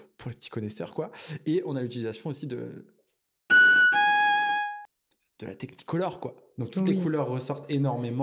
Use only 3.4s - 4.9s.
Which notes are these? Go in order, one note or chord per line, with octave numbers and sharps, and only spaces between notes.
F#6
G#5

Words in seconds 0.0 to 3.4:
pour les petits connaisseurs, quoi. Et on a l'utilisation aussi de